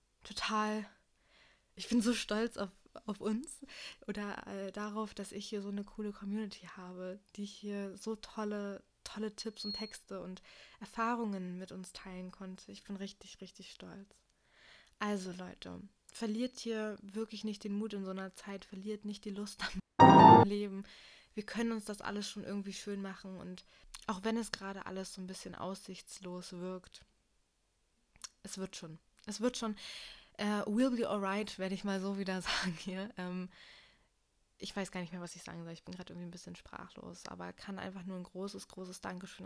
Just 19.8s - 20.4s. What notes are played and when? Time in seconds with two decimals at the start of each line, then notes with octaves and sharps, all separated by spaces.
19.99 A2 E3 G3 C4 A#5
20.09 A#5
20.19 A5
20.28 A#2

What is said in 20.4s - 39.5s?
Leben. Wir können uns das alles schon irgendwie schön machen und auch wenn es gerade alles so ein bisschen aussichtslos wirkt, es wird schon. Es wird schon. Uh, we'll be alright, werde ich mal so wieder sagen hier. Ähm, ich weiß gar nicht mehr, was ich sagen soll. Ich bin gerade irgendwie ein bisschen sprachlos, aber kann einfach nur ein großes, großes Dankeschön